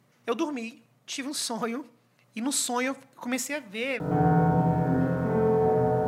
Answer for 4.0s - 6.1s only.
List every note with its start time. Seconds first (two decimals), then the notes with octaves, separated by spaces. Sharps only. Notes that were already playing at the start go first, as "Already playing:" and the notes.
Already playing: F1 D3
4.11 E2
4.48 F1
4.86 C4
5.25 A3
5.61 B2